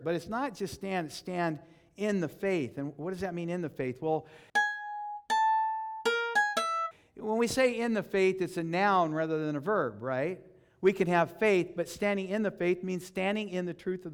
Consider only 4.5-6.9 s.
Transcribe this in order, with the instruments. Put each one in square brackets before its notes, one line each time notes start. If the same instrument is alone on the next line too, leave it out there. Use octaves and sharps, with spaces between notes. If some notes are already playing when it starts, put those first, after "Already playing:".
[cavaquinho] G#5
A5
A#4
G#5
E5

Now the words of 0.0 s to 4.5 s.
But it's not just stand, stand in the faith. And what does that mean in the faith? Well,